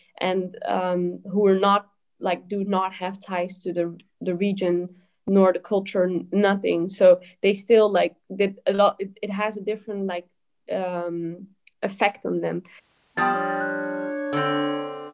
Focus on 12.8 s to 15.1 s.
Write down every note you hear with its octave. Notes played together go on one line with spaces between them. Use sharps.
F3 G3 B3 G5 A5 D#6 A6
D4 C#5
F#6
D3 C4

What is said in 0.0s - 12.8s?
and um, who are not like do not have ties to the the region nor the culture, nothing. So they still like that a lot. It, it has a different like um, effect on them